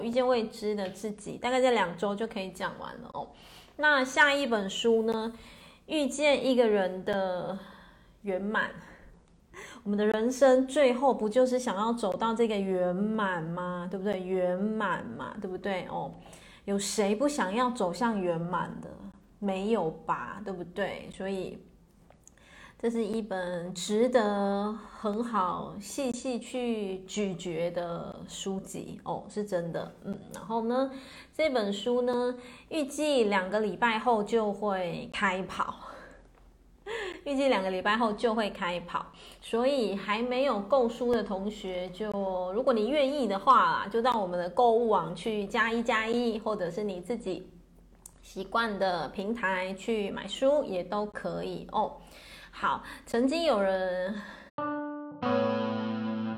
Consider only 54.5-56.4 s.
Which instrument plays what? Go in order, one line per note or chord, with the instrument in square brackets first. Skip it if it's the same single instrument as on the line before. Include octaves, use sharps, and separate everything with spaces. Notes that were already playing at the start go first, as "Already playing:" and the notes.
[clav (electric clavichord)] D4
[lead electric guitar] A2 [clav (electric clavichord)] B3 C#5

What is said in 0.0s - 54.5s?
遇见未知的自己，大概在两周就可以讲完了哦。那下一本书呢？遇见一个人的圆满。我们的人生最后不就是想要走到这个圆满吗？对不对？圆满嘛，对不对？哦，有谁不想要走向圆满的？没有吧？对不对？所以。这是一本值得很好细细去咀嚼的书籍哦，是真的，嗯。然后呢，这本书呢，预计两个礼拜后就会开跑，预计两个礼拜后就会开跑，所以还没有购书的同学就，如果你愿意的话，就到我们的购物网去加一加一，或者是你自己习惯的平台去买书也都可以哦。好，曾经有人，